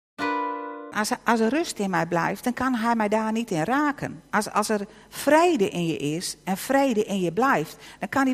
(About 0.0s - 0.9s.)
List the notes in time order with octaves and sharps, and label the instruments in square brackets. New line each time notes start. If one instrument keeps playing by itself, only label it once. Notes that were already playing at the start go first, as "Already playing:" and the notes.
[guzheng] D4 F4 A#4 B4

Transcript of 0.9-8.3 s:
Als er, als er rust in mij blijft, dan kan hij mij daar niet in raken. Als, als er vrede in je is en vrede in je blijft, dan kan hij